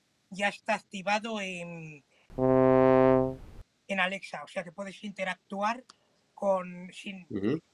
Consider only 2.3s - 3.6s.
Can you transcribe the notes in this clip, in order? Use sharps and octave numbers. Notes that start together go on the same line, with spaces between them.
C3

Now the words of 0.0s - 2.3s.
ya está activado en,